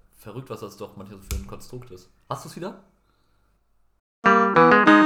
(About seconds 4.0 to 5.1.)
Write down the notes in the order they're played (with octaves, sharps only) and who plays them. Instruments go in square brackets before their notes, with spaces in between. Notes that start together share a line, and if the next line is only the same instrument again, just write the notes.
[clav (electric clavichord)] G3 [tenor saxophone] A#3
[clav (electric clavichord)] E3 [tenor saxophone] B3
[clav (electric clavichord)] G#3
[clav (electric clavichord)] G#3 [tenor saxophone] D#4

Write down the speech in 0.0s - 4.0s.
verrückt, was das doch manchmal so für ein Konstrukt ist. Hast du es wieder?